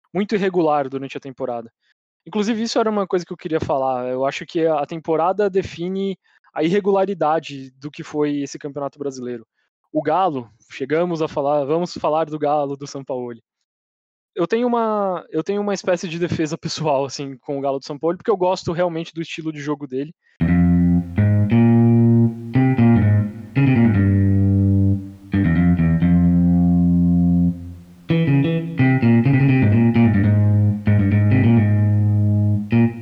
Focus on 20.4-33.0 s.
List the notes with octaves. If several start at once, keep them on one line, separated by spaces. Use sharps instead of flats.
E2
F2
G#2
A#2
C3
A#2
G2
G#2
C#3
C3
A#2
G#2
G2
G2
E2
F2
E2
F2
E3
C#3
E3
C3
A#2
C#3
C3
C#3
C3
G#2
A#2
A#2
G#2
G2
G#2
G#2
G2
G#2
C3
A#2
G#2
A#2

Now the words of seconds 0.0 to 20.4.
muito irregular durante a temporada. Inclusive, isso era uma coisa que eu queria falar. Eu acho que a temporada define a irregularidade do que foi esse campeonato brasileiro. O Galo, chegamos a falar, vamos falar do Galo do São Paulo. Eu tenho uma, eu tenho uma espécie de defesa pessoal assim com o Galo do São Paulo, porque eu gosto realmente do estilo de jogo dele.